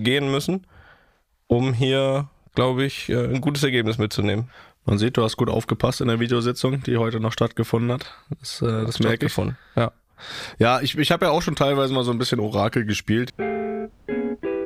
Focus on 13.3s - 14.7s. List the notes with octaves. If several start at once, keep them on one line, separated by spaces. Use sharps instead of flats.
A3 G4 G#4 E5 F5
A#3 B3 C#4 G#4
E4 G4 B4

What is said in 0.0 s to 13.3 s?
gehen müssen, um hier, glaube ich, äh, ein gutes Ergebnis mitzunehmen. Man sieht, du hast gut aufgepasst in der Videositzung, die heute noch stattgefunden hat. Das, äh, das merke ich. Ja. Ja, ich, ich habe ja auch schon teilweise mal so ein bisschen Orakel gespielt